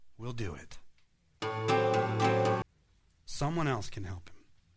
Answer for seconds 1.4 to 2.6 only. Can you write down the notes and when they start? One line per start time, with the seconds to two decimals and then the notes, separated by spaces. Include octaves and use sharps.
1.42 A2
1.68 F#3 C4 G4
1.94 A2
2.20 F#3 C4 G4
2.45 A2